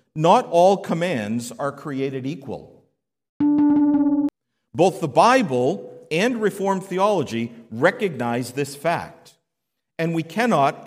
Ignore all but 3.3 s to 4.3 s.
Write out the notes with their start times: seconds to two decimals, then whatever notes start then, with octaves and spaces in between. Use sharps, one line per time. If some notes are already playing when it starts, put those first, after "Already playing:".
3.40 D4
3.58 D4
3.70 C#4
3.76 D4
3.94 C#4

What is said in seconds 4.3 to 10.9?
Both the Bible and Reformed theology recognize this fact. And we cannot